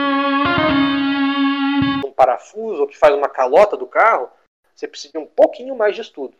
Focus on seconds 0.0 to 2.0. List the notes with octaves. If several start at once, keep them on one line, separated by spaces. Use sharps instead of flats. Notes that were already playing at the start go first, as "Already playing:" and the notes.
Already playing: C#4
F4
D#4
C#4
C#4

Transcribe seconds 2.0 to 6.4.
um parafuso, ou que faz uma calota do carro, você precisa de um pouquinho mais de estudo.